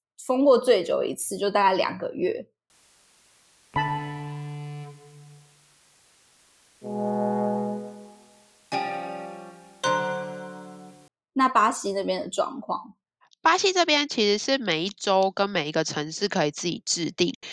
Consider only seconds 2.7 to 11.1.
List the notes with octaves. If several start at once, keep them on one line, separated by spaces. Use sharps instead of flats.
D3 A5 B5
B2 G#3
F3 G3 C#4 G5 G#5
D3 F#3 C5 A#5 C6 F#6